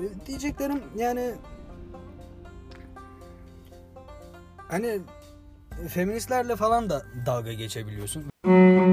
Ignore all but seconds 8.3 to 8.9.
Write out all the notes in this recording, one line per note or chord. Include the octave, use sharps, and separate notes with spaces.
F#3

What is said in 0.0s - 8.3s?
diyeceklerim yani hani feministlerle falan da dalga geçebiliyorsun.